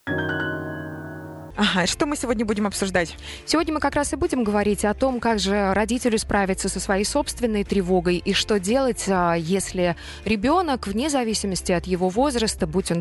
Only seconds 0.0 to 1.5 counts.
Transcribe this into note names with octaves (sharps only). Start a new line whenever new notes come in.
F#2 D#3 F#3 G#6
G6
F#6
F#6